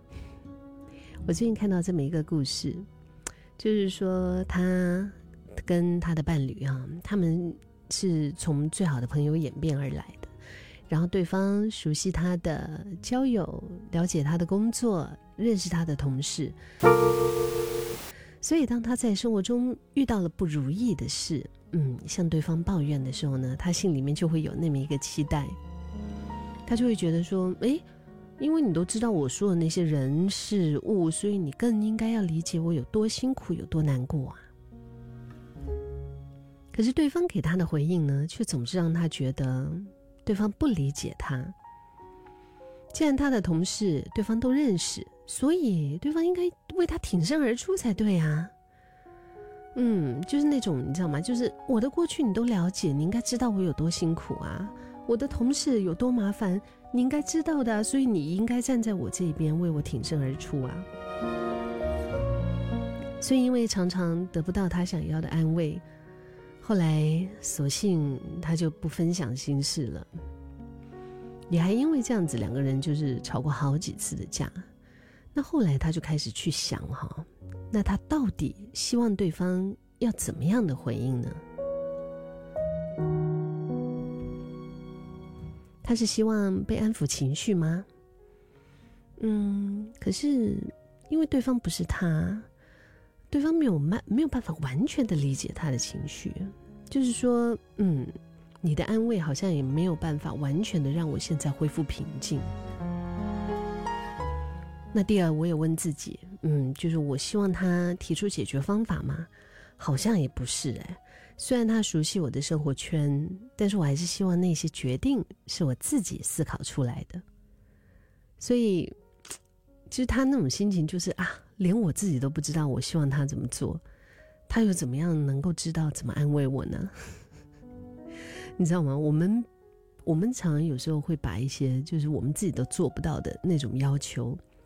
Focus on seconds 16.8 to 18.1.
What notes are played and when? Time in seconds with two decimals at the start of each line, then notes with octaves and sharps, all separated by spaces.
16.82 C2 F4 A4 A#4 D6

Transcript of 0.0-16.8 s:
我最近看到这么一个故事，就是说他跟他的伴侣啊，他们是从最好的朋友演变而来的，然后对方熟悉他的交友，了解他的工作，认识他的同事，